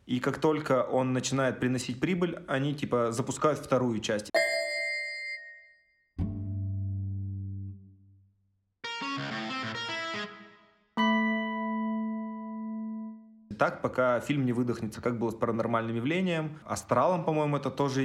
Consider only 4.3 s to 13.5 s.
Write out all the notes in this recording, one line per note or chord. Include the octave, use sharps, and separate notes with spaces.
D5 E5 A#6 C7
G2 A3
A#4
C#4
C#2
A2
C4
A2
A#4
E4
G#3
A3 B5 B6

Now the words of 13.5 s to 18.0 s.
И так, пока фильм не выдохнется, как было с паранормальным явлением, Астралом, по-моему, это тоже